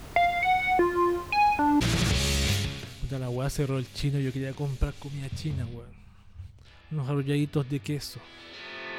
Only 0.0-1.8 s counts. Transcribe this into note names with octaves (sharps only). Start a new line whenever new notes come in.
F5
F#5
F4
G#5
D4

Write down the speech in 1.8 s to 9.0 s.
La weá cerró el chino, yo quería comprar comida china, weón. Unos arrolladitos de queso.